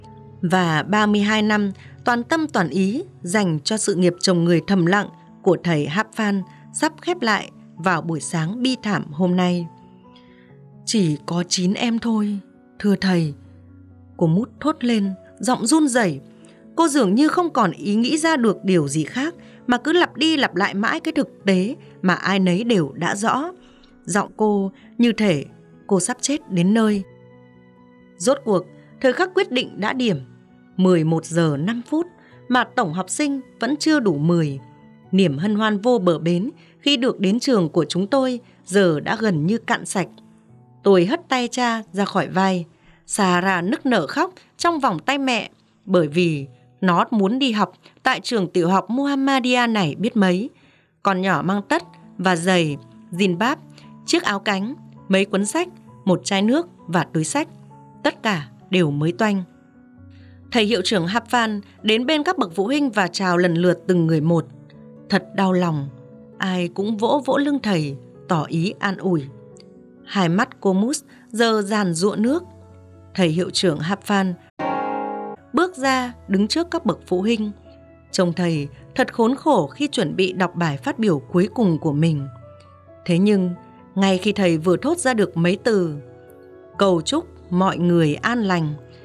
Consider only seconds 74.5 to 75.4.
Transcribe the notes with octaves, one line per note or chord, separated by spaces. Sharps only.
D#3 G#3 C#4 A#4 C5